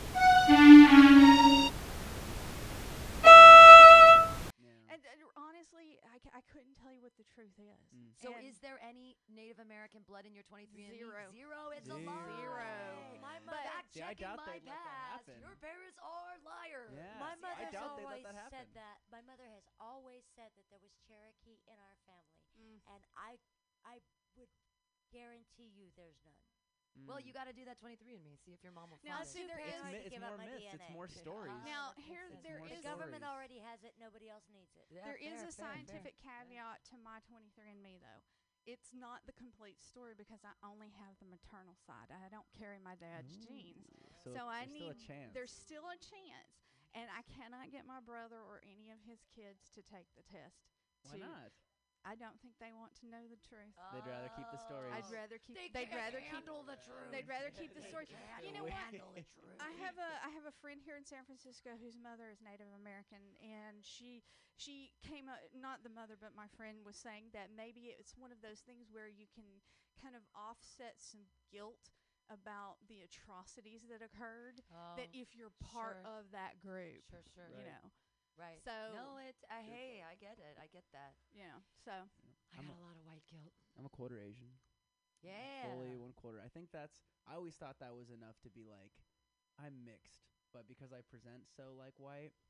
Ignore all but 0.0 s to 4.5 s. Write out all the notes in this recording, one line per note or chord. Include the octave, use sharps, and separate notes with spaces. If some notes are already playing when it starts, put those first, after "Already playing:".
F#5
D4
C#4
A#5
E5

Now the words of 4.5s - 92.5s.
Yeah. And, and honestly, I, I couldn't tell you what the truth is. Mm. So And is there any Native American blood in your 23 Zero. Zero. It's Zero. a lie. Zero. My But- mother fact checking doubt my they'd that past. happen. Your parents are liars. Yeah. My See, I mother's doubt they'd let always that said that. My mother has always said that there was Cherokee in our family, Mm. and I, I would guarantee you there's none. Well, Mm. you got to do that 23 and me. See if your mom will Now, find see, it. there paranoid is- it's, mi- it's more up my myths. It's more Yeah. stories. Ah, Now, here sense. there More The stories. government already has it. Nobody else needs it. Yeah, there is fair, a fair, fair. scientific caveat to my 23andMe though. It's not the complete story because I only have the maternal side. I don't carry my dad's genes. So, So, I there's need still a chance. there's still a chance, and I cannot get my brother or any of his kids to take the test. Why not? I don't think they want to know the truth. They'd rather keep the stories. I'd rather keep. They they'd can't rather keep. handle the truth. They'd rather keep the story. You know what? the truth. I have a I have a friend here in San Francisco whose mother is Native American, and she she came up not the mother, but my friend was saying that maybe it's one of those things where you can kind of offset some guilt about the atrocities that occurred. that Oh, if you're part sure. of that group, Sure, sure. you Right. know, Right. So- no, it's uh, hey, I get it. I get that. Yeah. So I I'm got a- a lot of white guilt. I'm a quarter Asian. Yeah. Fully one quarter. I think that's. I always thought that was enough to be like, I'm mixed, but because I present so like white,